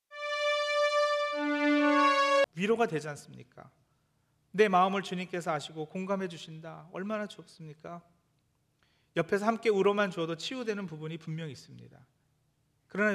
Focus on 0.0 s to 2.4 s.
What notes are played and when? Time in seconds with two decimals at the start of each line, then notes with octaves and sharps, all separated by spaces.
0.10 D5
1.32 D4
1.77 C#5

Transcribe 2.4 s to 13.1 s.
위로가 되지 않습니까? 내 마음을 주님께서 아시고 공감해 주신다. 얼마나 좋습니까? 옆에서 함께 울어만 주어도 치유되는 부분이 분명히 있습니다. 그러나